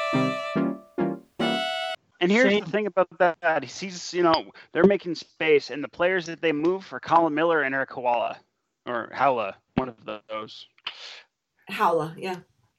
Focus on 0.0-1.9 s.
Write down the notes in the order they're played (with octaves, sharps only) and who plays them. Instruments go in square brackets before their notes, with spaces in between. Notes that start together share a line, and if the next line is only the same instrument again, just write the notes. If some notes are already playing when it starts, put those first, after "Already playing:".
Already playing: [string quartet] D5 E5
[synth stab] C3 D#3 G3 C4 D#4
E3 G3 A#3 C#4 F4
E3 G3 A#3 C#4 F4
[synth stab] E3 G3 A#3 C#4 F4 [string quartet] E5 F#5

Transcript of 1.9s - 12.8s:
And here's Same. the thing about that: he's, you know, they're making space, and the players that they move for Colin Miller and Eric Hawala, or Haula, one of those. Haula, yeah.